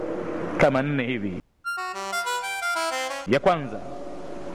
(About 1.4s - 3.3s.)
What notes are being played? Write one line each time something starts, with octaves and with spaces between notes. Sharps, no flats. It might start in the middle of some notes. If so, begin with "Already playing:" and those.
F6
F#4
G3
F5
B4
G5
F5
E4
C4
C#4